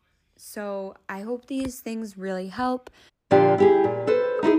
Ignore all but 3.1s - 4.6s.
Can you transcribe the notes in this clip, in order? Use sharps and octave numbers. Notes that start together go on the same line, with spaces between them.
A#2 D3 F3 D4 F4 G4
E4 G4 G#4
A#2
A4 B4 C5
D#4 E4 F#4 G#4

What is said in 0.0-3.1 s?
so I hope these things really help.